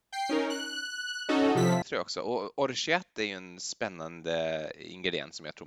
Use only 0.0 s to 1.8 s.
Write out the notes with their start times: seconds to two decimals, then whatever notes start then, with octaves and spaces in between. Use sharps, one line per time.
0.12 G5 C7
0.29 C#4 D#4 A#4
0.50 F#6
1.29 C#4 D#4 F#4 A4 D#5
1.55 C3 F3 A4 B6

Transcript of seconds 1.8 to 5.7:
tror jag också. Och orgeat är ju en spännande ingrediens som jag tror